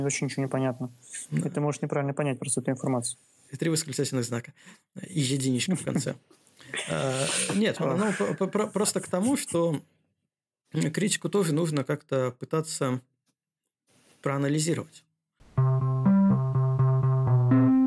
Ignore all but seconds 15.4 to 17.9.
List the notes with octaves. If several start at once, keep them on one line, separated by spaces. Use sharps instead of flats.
C3
C3
G3
C3
C3
C3
C3
B2
C4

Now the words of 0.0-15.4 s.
очень ничего не понятно. Да. Ты можешь неправильно понять просто эту информацию. И три восклицательных знака. И единичка в конце. А, нет, ну, просто к тому, что критику тоже нужно как-то пытаться проанализировать.